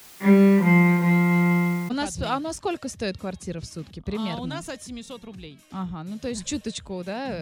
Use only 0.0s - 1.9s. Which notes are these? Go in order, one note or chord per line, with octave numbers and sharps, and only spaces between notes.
G3
F3
F3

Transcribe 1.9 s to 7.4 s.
у нас, а у нас сколько стоит квартира в сутки примерно? А у нас от 700 рублей. Ага, ну то есть чуточку, да?